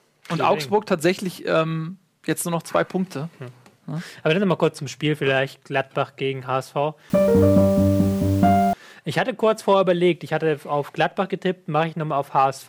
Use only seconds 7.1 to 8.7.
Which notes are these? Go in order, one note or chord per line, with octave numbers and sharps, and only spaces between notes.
G3 D5
A#4
G2
D5
G3 D5
G2
G3
G2
G3 F5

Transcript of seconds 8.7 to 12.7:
Ich hatte kurz vorher überlegt, ich hatte auf Gladbach getippt, mache ich nochmal auf HSV,